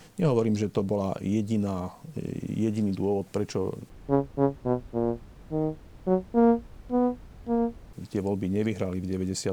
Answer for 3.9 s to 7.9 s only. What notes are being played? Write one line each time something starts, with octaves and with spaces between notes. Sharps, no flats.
C#3
C#3
B2
A#2
D#3
F#3
A#3
B3
A#3